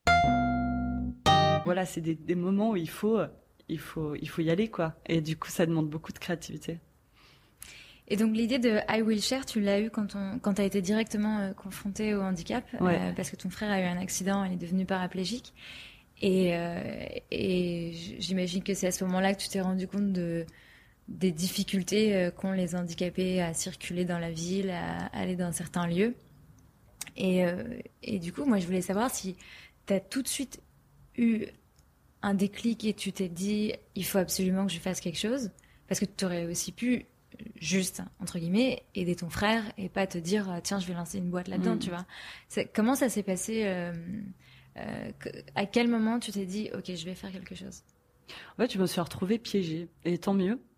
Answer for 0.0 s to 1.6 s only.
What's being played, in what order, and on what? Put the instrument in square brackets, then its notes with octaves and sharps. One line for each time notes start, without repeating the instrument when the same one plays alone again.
[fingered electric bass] E2 [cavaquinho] F5
[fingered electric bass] C2 B3
[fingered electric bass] F#2 D3 F3 [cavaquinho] G4 D#5